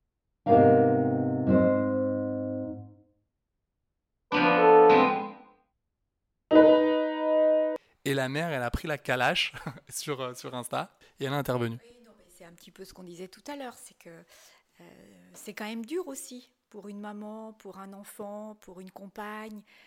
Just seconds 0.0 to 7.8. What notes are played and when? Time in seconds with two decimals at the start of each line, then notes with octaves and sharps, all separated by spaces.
0.46 G#2 C3 B3 A#4 F5 G5
1.47 G#2 C4 C5
4.32 F3 B3 D4 B4
4.58 A4
4.89 G#3 B3 C4
6.51 D#4 B4